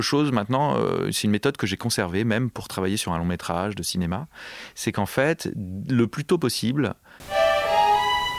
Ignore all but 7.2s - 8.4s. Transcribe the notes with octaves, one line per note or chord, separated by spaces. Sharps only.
D5 E5 G5
G#4 A#5
B5